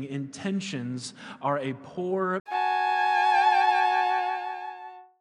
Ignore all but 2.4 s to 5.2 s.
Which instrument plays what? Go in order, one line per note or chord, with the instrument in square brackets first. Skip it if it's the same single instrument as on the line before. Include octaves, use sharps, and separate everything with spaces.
[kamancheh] F#4 A5 [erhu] G#5